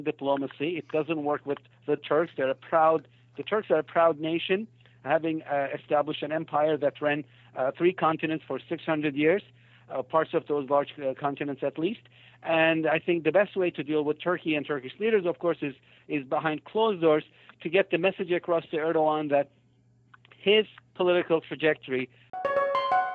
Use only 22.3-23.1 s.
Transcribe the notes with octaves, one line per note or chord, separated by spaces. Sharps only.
F#5
C#5
C#5
C6
F#5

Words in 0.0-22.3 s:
diplomacy. It doesn't work with the Turks. They're a proud, the Turks are a proud nation, having uh, established an empire that ran uh, three continents for 600 years, uh, parts of those large uh, continents at least. And I think the best way to deal with Turkey and Turkish leaders, of course, is is behind closed doors to get the message across to Erdogan that his political trajectory